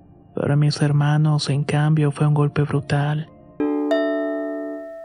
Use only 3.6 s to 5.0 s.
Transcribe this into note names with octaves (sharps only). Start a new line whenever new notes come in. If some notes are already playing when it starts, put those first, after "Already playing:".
Already playing: D4 F#4 A4
E5